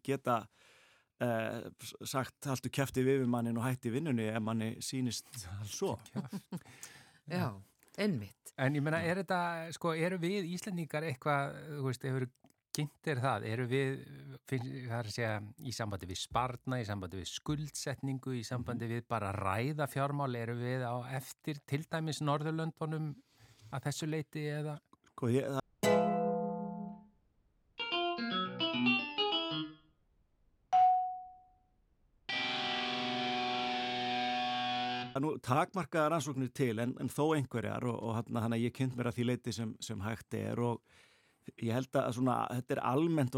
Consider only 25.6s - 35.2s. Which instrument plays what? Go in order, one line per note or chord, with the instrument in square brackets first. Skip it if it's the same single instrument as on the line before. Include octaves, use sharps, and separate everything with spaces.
[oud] F3 B4 E5 [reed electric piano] G#3
[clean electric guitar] A#4
F4
A#3
F#3
B1
E4
B2
G4
D4
G#4
E4
D#3
[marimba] F#5
[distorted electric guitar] B2 G4